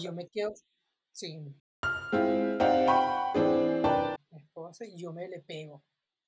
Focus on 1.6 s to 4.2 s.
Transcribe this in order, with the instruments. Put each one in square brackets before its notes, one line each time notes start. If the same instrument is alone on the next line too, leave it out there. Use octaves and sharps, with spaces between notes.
[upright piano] F6
G#3 C4 E4 F4
C4 D#4 G4 D5 F5 F#5
F#5 G5 B5 C#6
E3 C4 D4 G#4
D4 A#4 B4 D5 G5 A5